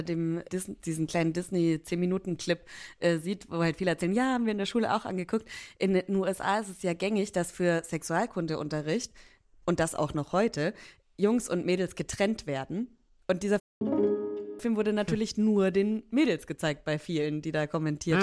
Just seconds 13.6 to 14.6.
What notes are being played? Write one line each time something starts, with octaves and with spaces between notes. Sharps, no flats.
A3
C#4
D#4
G#3
G#4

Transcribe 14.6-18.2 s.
Film wurde natürlich nur den Mädels gezeigt bei vielen, die da kommentiert